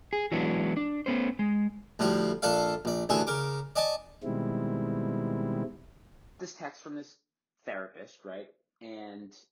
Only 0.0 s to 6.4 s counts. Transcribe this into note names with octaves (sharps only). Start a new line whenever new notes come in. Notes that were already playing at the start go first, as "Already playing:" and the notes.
G#4
E3 F#3 G#3 B3 D4 E4
D4
A3 B3 C#4 C5
G#3
D2 A2 F3 G3 C6
A#1 D4 A4 D5 F5
A#1 D5
A1 D2 D3 G#4 A4 G#5
C#3 A#4 D6
D5 D#5 G#5 A5 D6
B2 D#3 G3 G#3 C4 E4